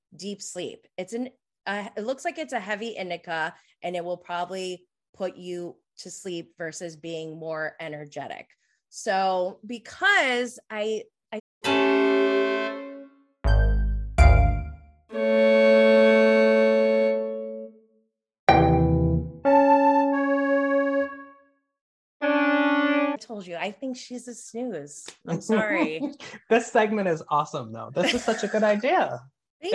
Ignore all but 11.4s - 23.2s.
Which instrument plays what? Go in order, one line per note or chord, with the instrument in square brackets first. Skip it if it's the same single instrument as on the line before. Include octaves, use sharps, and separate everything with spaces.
[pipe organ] A3 C5 [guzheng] C#4 A5 B5 [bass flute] G4
[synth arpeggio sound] G#1 G6
G#1 D2 F5 D7
[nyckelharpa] A3 C#5
[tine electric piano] D#2 C3 E3 [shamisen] G5
[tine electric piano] C#4 [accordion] A5
[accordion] C#5
[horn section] C#4 D4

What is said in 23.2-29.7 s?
told you, I think she's a snooze. I'm sorry. this segment is awesome though. This is such a good idea. Thank